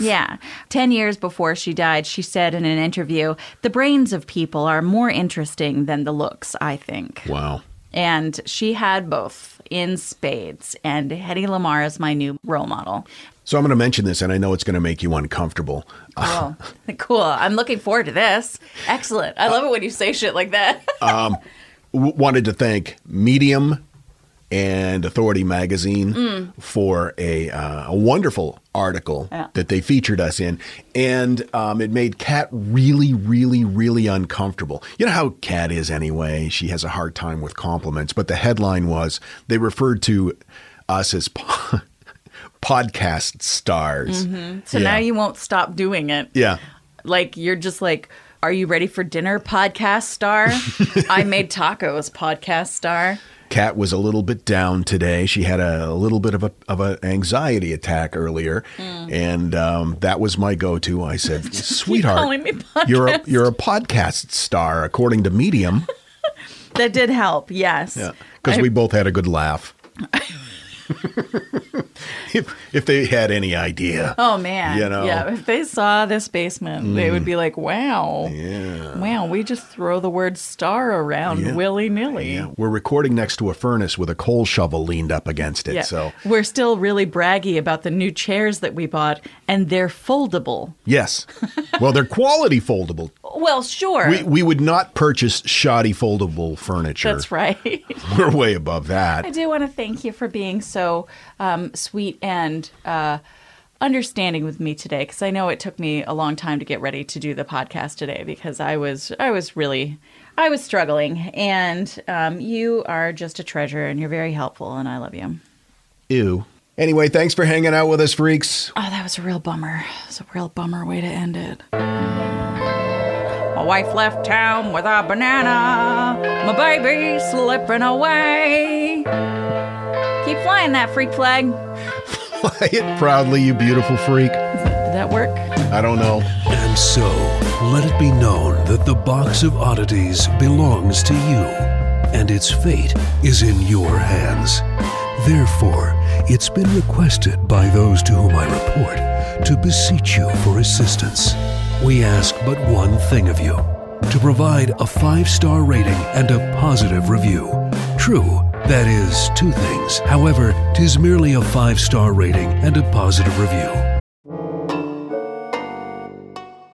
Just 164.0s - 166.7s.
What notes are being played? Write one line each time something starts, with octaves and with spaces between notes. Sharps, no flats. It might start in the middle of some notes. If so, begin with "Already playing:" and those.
F#2 D3 E3 F3
F#3 D4 E4 F4 B5 E7
A#3 D#4 A4 C#5 F#5
G1 B3 D4 D#4 C7
F#4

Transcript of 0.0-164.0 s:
Yeah. 10 years before she died, she said in an interview, The brains of people are more interesting than the looks, I think. Wow. And she had both in spades. And Hedy Lamarr is my new role model. So I'm going to mention this, and I know it's going to make you uncomfortable. Oh, cool. I'm looking forward to this. Excellent. I love it when you say shit like that. Um, w- wanted to thank Medium and Authority Magazine for a, uh, a wonderful article Yeah. that they featured us in, and um, it made Kat really, really, really uncomfortable. You know how Kat is anyway; she has a hard time with compliments. But the headline was they referred to us as po- podcast stars. so Yeah. now you won't stop doing it. yeah. Like, you're just like, Are you ready for dinner, podcast star? I made tacos, podcast star. Kat was a little bit down today. She had a, little bit of a of an anxiety attack earlier, and um, that was my go-to. I said, "Sweetheart, me you're a podcast. you're a podcast star, according to Medium." That did help. Yes. Because I- we both had a good laugh. if if they had any idea, Oh man. You know. Yeah. If they saw this basement, they would be like, "Wow, yeah. wow, we just throw the word star around Yeah. willy nilly." Yeah, we're recording next to a furnace with a coal shovel leaned up against it. So we're still really braggy about the new chairs that we bought, and they're foldable. yes, well, they're quality foldable. Well, sure. We we would not purchase shoddy foldable furniture. That's right. We're way above that. I do want to thank you for being so um, sweet and uh, understanding with me today, because I know it took me a long time to get ready to do the podcast today, because I was I was really I was struggling, and um, you are just a treasure, and you're very helpful, and I love you. Ew. Anyway, thanks for hanging out with us, freaks. Oh, that was a real bummer. It's a real bummer way to end it. My wife left town with a banana. My baby slipping away. Keep flying that freak flag. Fly it proudly, you beautiful freak. Did that work? I don't know. And so, let it be known that the box of oddities belongs to you, and its fate is in your hands. Therefore, it's been requested by those to whom I report to beseech you for assistance. We ask but one thing of you to provide a five star rating and a positive review. True, that is two things. However, tis merely a five star rating and a positive review.